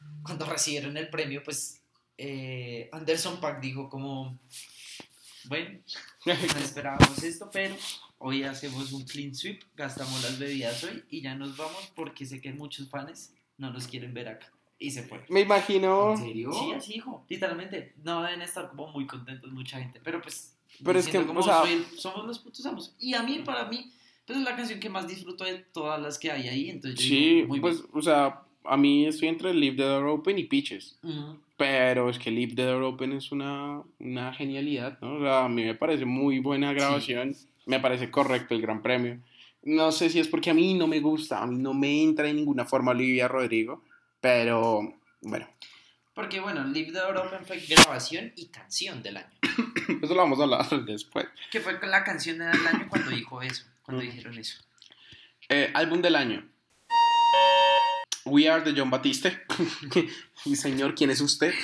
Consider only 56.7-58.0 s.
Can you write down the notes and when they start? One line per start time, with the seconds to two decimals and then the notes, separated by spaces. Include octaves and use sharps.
56.91 A#5
57.33 C#5 A5 G6